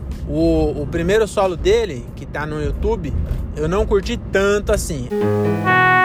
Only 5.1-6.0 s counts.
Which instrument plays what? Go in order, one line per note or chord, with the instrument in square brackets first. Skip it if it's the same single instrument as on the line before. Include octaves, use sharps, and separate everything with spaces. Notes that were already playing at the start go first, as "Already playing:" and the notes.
Already playing: [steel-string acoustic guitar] G#3
G#2
E3
[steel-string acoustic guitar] B2 [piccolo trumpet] F#4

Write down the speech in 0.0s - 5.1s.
O, o primeiro solo dele, que tá no YouTube, eu não curti tanto assim.